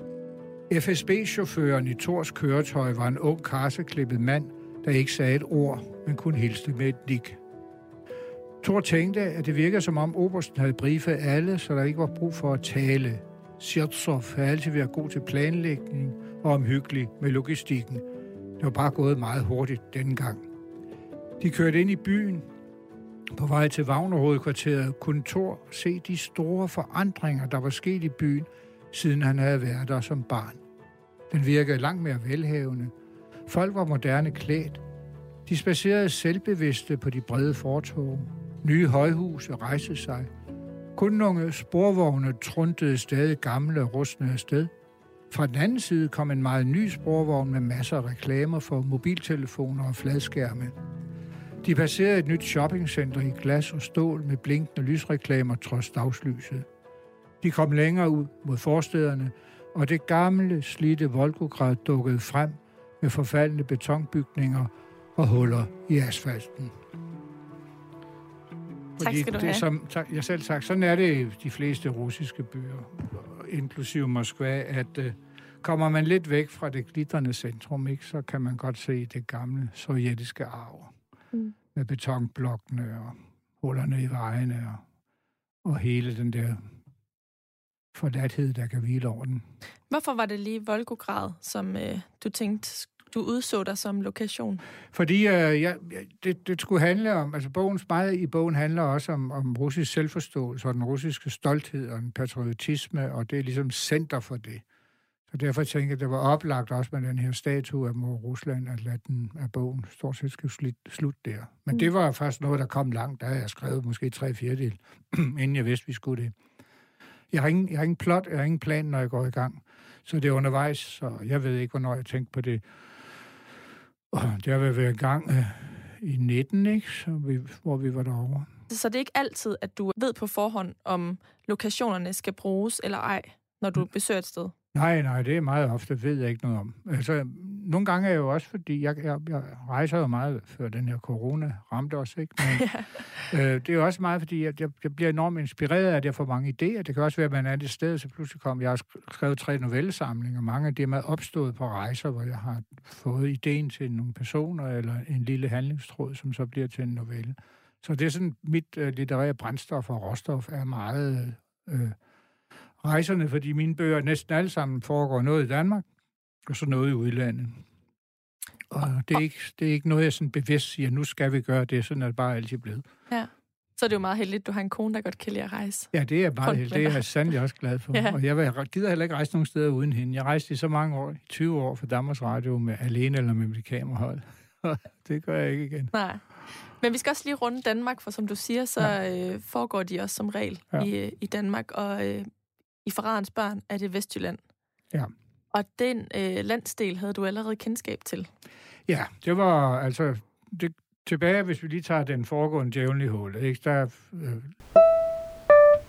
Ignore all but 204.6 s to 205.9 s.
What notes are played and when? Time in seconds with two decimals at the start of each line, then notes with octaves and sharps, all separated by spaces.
204.76 E5
205.50 D5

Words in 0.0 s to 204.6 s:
FSB-chaufføren i Tors køretøj var en ung karseklippet mand, der ikke sagde et ord, men kun hilste med et nik. Thor tænkte, at det virkede som om Obersten havde briefet alle, så der ikke var brug for at tale. Sjertsov havde altid været god til planlægning og omhyggelig med logistikken. Det var bare gået meget hurtigt denne gang. De kørte ind i byen, på vej til Vagnerhovedkvarteret kunne Thor se de store forandringer, der var sket i byen, siden han havde været der som barn. Den virkede langt mere velhavende. Folk var moderne klædt. De spacerede selvbevidste på de brede fortog. Nye højhuse rejste sig. Kun nogle sporvogne truntede stadig gamle og rustne afsted. Fra den anden side kom en meget ny sporvogn med masser af reklamer for mobiltelefoner og fladskærme. De passerede et nyt shoppingcenter i glas og stål med blinkende lysreklamer trods dagslyset. De kom længere ud mod forstederne, og det gamle, slidte Volgograd dukkede frem med forfaldende betonbygninger og huller i asfalten. Tak skal du det, have. Som tak, jeg selv sagt, sådan er det i de fleste russiske byer, inklusive Moskva, at uh, kommer man lidt væk fra det glitrende centrum, ikke, så kan man godt se det gamle sovjetiske arv mm. med betonblokkene og hullerne i vejene og, og hele den der forladthed, der kan hvile over den. Hvorfor var det lige Volgograd, som øh, du tænkte, du udså dig som lokation? Fordi øh, ja, det, det skulle handle om, altså bogens, meget i bogen handler også om, om russisk selvforståelse og den russiske stolthed og en patriotisme, og det er ligesom center for det. Så derfor tænker jeg, at det var oplagt også med den her statue af Mor Rusland, at lade den af bogen stort set skulle slutte der. Men mm. det var først noget, der kom langt. Der havde jeg skrevet måske tre fjerdedel, inden jeg vidste, vi skulle det. Jeg har, ingen, jeg har ingen plot, jeg har ingen plan, når jeg går i gang. Så det er undervejs, så jeg ved ikke, hvornår jeg tænkte på det. Og det har været i gang øh, i 19, ikke? Så vi, hvor vi var derovre. Så det er ikke altid, at du ved på forhånd, om lokationerne skal bruges eller ej, når du mm. besøger et sted? Nej, nej, det er meget ofte, ved jeg ikke noget om. Altså, nogle gange er jeg jo også, fordi jeg, jeg, jeg rejser jo meget, før den her corona ramte os, ikke? Men, øh, det er jo også meget, fordi jeg, jeg, jeg bliver enormt inspireret af, at jeg får mange idéer. Det kan også være, at man er et sted, så pludselig kom, jeg har skrevet tre novellesamlinger, mange af dem er opstået på rejser, hvor jeg har fået ideen til nogle personer, eller en lille handlingstråd, som så bliver til en novelle. Så det er sådan, mit øh, litterære brændstof og råstof er meget... Øh, rejserne, fordi mine bøger næsten alle sammen foregår noget i Danmark, og så noget i udlandet. Og det er ikke, det er ikke noget, jeg sådan bevidst siger, nu skal vi gøre det, sådan er det bare altid blevet. Ja. Så er det jo meget heldigt, at du har en kone, der godt kan lide at rejse. Ja, det er meget heldigt. Det er jeg sandelig også glad for. ja. Og jeg gider heller ikke rejse nogen steder uden hende. Jeg rejste i så mange år, 20 år for Danmarks Radio, med alene eller med mit kamerahold. det gør jeg ikke igen. Nej. Men vi skal også lige runde Danmark, for som du siger, så ja. øh, foregår de også som regel ja. i, i Danmark. Og øh, i Forradens børn er det Vestjylland. Ja. Og den øh, landsdel havde du allerede kendskab til? Ja, det var altså... Det, tilbage, hvis vi lige tager den foregående djævlen i hullet, ikke? der øh,